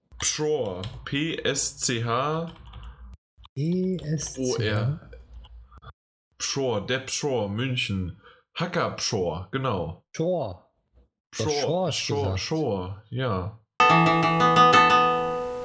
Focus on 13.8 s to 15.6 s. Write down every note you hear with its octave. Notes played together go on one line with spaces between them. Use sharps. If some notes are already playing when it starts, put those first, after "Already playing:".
Already playing: B3 A4
E3
E3
E3
B3
B3
B3 A4
B3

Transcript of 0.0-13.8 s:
Pshore. P-S-C-H. E-S-C-H. O-R. Shore, Depp Shore, München. Hacker Shore, genau. Shore. Shore, Shore, Shore, ja.